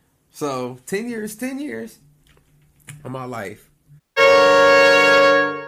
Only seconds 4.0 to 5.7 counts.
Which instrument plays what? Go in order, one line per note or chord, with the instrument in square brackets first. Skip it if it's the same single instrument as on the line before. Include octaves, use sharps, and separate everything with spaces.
[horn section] G2 D3 C#5 [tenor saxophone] A#4